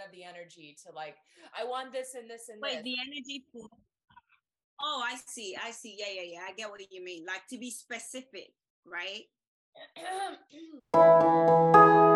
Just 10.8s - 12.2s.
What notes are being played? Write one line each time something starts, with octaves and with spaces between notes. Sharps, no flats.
E3 E4
E3
E3
E3 G#4